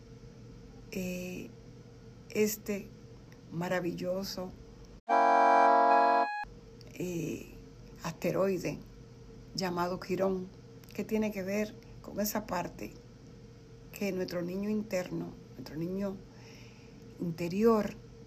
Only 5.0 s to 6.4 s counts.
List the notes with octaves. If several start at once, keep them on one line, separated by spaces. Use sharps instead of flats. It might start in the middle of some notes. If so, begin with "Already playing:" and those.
A#3 C#4 E4 G5
G#5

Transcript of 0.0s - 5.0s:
eh, este maravilloso